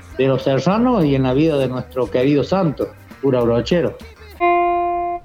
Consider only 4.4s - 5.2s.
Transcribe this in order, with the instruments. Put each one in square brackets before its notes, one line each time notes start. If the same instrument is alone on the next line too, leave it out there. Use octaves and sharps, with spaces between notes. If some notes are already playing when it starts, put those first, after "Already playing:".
Already playing: [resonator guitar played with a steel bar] F4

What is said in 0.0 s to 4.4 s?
de los serranos y en la vida de nuestro querido santo. Cura Brochero.